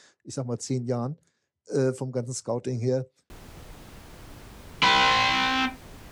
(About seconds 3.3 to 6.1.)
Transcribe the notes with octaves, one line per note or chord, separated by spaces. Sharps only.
C4 B5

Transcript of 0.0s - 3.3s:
ich sag mal zehn Jahren äh, vom ganzen Scouting her,